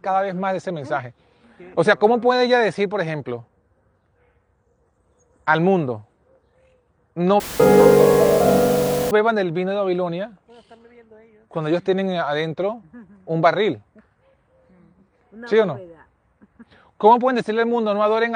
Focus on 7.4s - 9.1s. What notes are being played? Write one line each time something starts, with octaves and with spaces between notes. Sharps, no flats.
D3 G3 B3 G#4 A#4
A#4 C5
C#5 D#5
D5 E5
E5
D3 G3 B3 D#5 F5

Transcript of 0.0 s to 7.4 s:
cada vez más de ese mensaje. O sea, ¿cómo puede ella decir, por ejemplo, al mundo, no